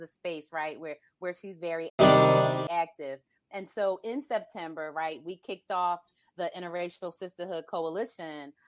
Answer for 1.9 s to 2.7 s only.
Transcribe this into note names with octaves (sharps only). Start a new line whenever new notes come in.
C3 D#3 G3 D4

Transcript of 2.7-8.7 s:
active. And so in September, right, we kicked off the Interracial Sisterhood Coalition